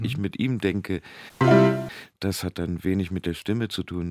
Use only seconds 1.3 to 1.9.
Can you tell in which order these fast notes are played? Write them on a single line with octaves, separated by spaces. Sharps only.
C3 F4 E4 G3